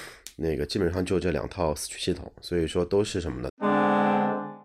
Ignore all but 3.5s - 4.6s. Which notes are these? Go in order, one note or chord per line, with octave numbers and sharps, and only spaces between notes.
D3 G#3 B3 C4 D4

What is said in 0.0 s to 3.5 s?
那个基本上就这两套四驱系统，所以说都是什么呢？